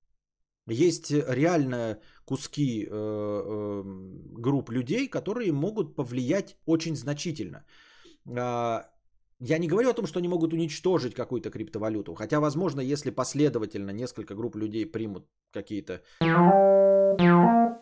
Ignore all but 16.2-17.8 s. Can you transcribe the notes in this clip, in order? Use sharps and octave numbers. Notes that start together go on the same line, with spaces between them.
E3
F3
G3
F3
A#3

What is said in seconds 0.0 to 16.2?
Есть реально куски э, э, групп людей, которые могут повлиять очень значительно. Э, я не говорю о том, что они могут уничтожить какую-то криптовалюту. Хотя, возможно, если последовательно несколько групп людей примут какие-то